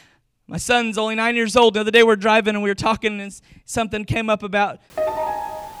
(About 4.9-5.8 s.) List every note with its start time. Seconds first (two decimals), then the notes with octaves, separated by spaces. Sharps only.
4.97 D#5
5.07 A5
5.17 A#5
5.26 G#5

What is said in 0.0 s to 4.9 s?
My son's only nine years old. The other day we are driving and we were talking, and something came up about,